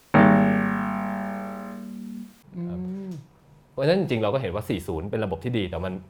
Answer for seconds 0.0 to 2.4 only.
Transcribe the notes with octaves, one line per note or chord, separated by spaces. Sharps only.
G#1 G3 A#3